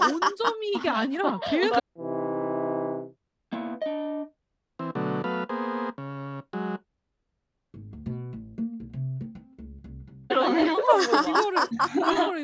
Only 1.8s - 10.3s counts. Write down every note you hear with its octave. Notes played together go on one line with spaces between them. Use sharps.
C3 E3 D#4
A#3 B3 E4
D4 D#5
E3 C4
B2 D3 F#3 A3
F#3 A3 B3 B4 F5
A#3 B3 G#4 C5
C#3
F#3 G#3
G#1
D2
B2
A1
A#3
B1
C3
C4
C4
C#2
C2
C2